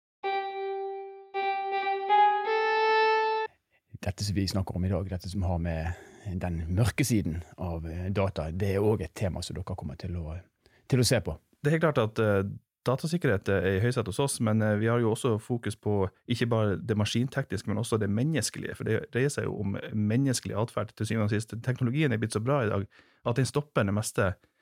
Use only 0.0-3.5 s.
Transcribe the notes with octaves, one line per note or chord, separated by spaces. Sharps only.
G4
G4
G4
G#4
A4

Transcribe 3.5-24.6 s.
Dette som vi snakker om i dag, dette som har med den mørke siden av eh, data, det er òg et tema som dere kommer til å, til å, se på. Det er helt klart at uh, datasikkerhet er i høysetet hos oss, men vi har jo også fokus på ikke bare det maskintekniske, men også det menneskelige. For det dreier seg jo om menneskelig atferd til syvende og sist. Teknologien er blitt så bra i dag at den stopper det meste